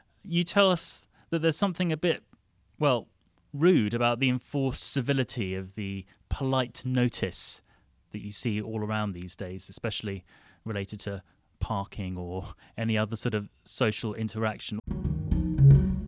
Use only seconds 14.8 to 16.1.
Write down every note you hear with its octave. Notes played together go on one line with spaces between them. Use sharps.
D#3 F#3
G2 D#3
F3 D#4
C#3
F#3 G3
A3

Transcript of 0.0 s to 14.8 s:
You tell us that there's something a bit, well, rude about the enforced civility of the polite notice that you see all around these days, especially related to parking or any other sort of social interaction.